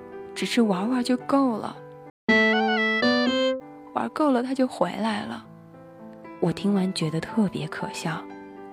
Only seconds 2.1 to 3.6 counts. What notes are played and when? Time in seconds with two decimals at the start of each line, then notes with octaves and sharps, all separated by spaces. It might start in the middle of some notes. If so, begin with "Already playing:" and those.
2.28 A3 E5
2.53 F#5
2.60 G5
2.68 F#5
2.77 E5
3.02 B3 D5
3.26 C4 C5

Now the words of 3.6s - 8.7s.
玩够了他就回来了。”我听完觉得特别可笑，